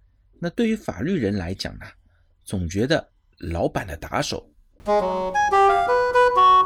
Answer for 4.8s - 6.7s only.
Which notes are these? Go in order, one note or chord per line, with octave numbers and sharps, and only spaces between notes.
G#3
F#3
G#5
G4
F5
B4
B4
F#4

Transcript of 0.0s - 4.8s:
那对于法律人来讲呢，总觉得“老板的打手”